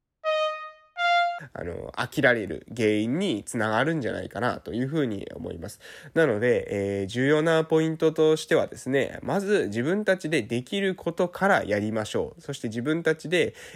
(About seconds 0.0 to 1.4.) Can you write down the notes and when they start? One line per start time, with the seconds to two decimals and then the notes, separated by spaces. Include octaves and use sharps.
0.25 D#5
0.98 F5